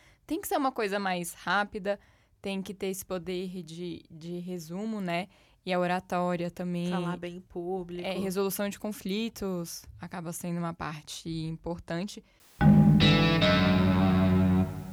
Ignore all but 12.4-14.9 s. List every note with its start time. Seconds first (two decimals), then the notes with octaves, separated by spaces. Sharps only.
12.61 G1 D2 D#3 G3 G#3
13.01 G#1 D3 E3
13.42 F#2 D#5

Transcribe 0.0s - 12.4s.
tem que ser uma coisa mais rápida, tem que ter esse poder de, de resumo, né? E a oratória também. Falar bem em público. É, resolução de conflitos acaba sendo uma parte importante